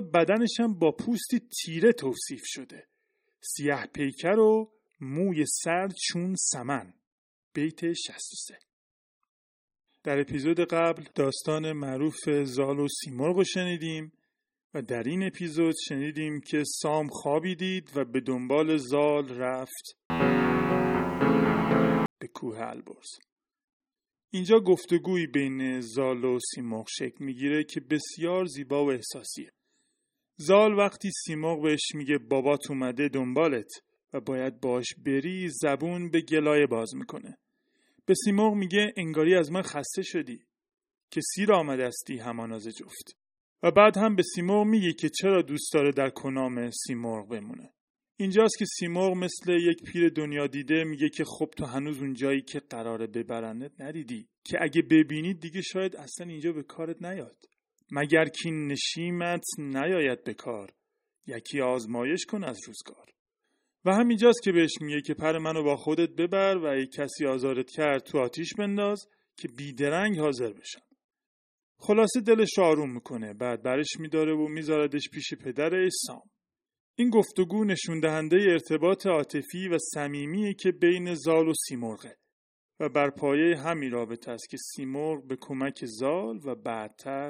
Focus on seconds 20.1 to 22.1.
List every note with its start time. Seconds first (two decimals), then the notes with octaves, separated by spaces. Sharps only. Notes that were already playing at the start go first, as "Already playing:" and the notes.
Already playing: E2
20.20 C#3 F#3 B3
20.44 E2
20.69 C#3 F#3 B3
20.94 F2
21.21 C#3 E3 A3 C4
21.45 F2
21.71 C#3 E3 A3 C4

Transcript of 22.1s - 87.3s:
به کوه البرز. اینجا گفتگوی بین زال و سیمرغ شکل می‌گیره که بسیار زیبا و احساسیه. زال وقتی سیمرغ بهش میگه بابات اومده دنبالت و باید باش بری زبون به گلایه باز می‌کنه. به سیمرغ میگه انگاری از من خسته شدی. که سیر آمده استی هماناز جفت. و بعد هم به سیمرغ میگه که چرا دوست داره در کنام سیمرغ بمونه. اینجاست که سیمرغ مثل یک پیر دنیا دیده میگه که خب تو هنوز اون جایی که قراره ببرنت ندیدی. که اگه ببینید دیگه شاید اصلا اینجا به کارت نیاد. مگر کی نشیمت نیاید به کار. یکی آزمایش کن از روزگار. و همینجاست که بهش میگه که پر منو با خودت ببر و اگه کسی آزارت کرد تو آتیش بنداز که بیدرنگ حاضر بشم. خلاصه دلش آروم می‌کنه بعد برش میداره و میذاردش پیش پدرش سام این گفتگو نشون دهنده ارتباط عاطفی و صمیمی که بین زال و سیمرغه و بر پایه همین رابطه است که سیمرغ به کمک زال و بعدتر